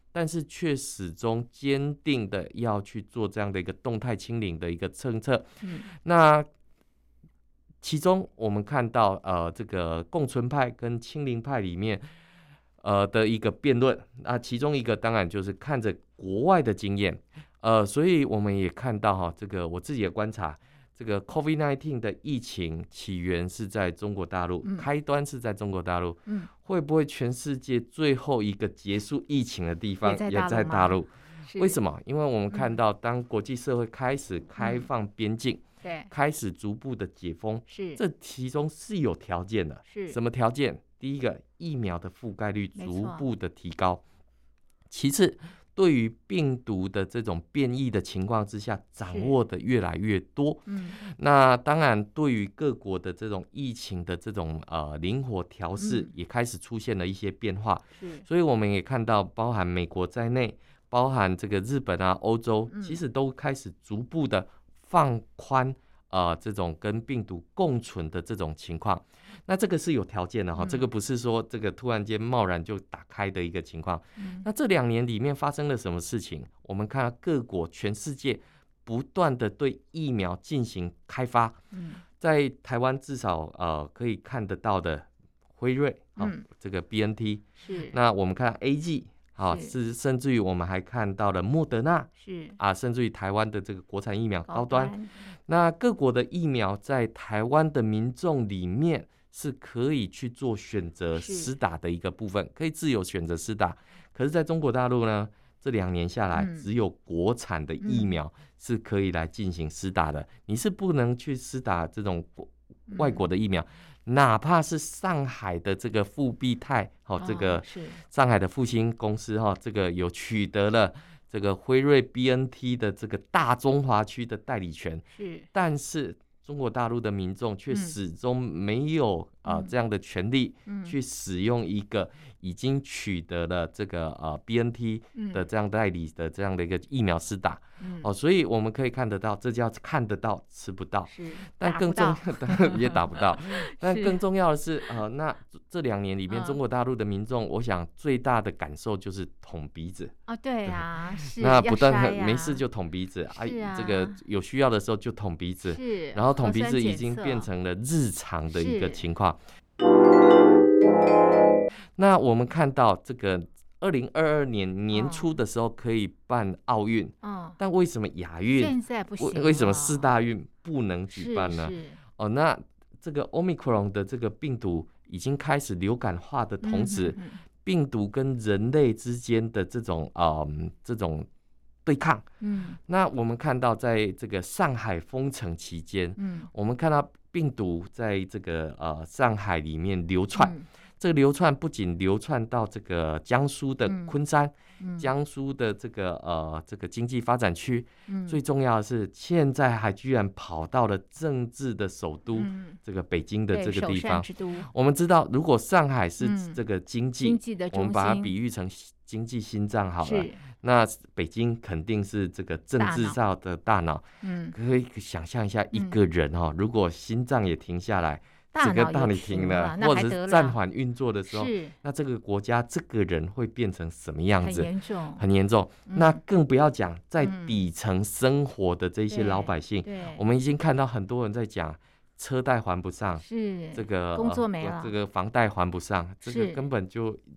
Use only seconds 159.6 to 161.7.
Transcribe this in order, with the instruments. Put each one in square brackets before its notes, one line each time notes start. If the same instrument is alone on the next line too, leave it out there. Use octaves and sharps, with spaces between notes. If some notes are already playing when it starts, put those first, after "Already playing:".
[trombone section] B2 G3 D4 F4 [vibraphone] D#4 G4
[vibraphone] C5
B4
G#4
D#4 G4
[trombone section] G#2 F3 G#3 C4 [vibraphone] B4 D5
[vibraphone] D5
C5 D#5
B4 D5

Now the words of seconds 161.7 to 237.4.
那我们看到这个。二零二二年年初的时候可以办奥运，哦、但为什么亚运现在不行？为为什么四大运不能举办呢？哦，那 这个 Omicron 的这个病毒已经开始流感化的同时，嗯、哼哼病毒跟人类之间的这种啊、呃、这种对抗，嗯，那我们看到在这个上海封城期间，嗯，我们看到病毒在这个呃上海里面流窜。嗯。这个流窜不仅流窜到这个江苏的昆山，嗯。嗯、江苏的这个呃这个经济发展区，嗯、最重要的是现在还居然跑到了政治的首都，嗯、这个北京的这个地方。我们知道，如果上海是这个经济，嗯、我们把它比喻成经济心脏好了，那北京肯定是这个政治上的大脑。嗯，可以想象一下，一个人哈、哦，如果心脏也停下来。这个道理停了，或者是暂缓运作的时候，那这个国家这个人会变成什么样子？很严重，很严重。那更不要讲在底层生活的这些老百姓，我们已经看到很多人在讲车贷还不上，是这个工作没了，这个房贷还不上，这个根本就